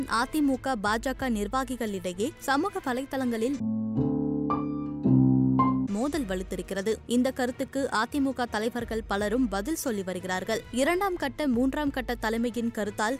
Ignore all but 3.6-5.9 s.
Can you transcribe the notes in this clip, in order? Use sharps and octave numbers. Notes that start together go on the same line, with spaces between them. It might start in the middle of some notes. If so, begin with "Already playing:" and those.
Already playing: A2 A3 C4
D2 D3 C4
D6
C2 C3 G3 C4
C6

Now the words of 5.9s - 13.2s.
மோதல் வலுத்திருக்கிறது. இந்த கருத்துக்கு அதிமுக தலைவர்கள் பலரும் பதில் சொல்லி வருகிறார்கள். இரண்டாம் கட்ட மூன்றாம் கட்ட தலைமையின் கருத்தால்